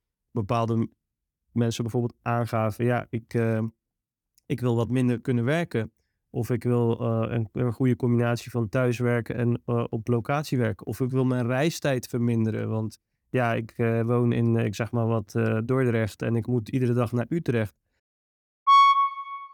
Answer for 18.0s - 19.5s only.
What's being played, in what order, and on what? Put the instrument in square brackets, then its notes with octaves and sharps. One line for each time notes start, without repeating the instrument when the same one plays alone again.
[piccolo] C#6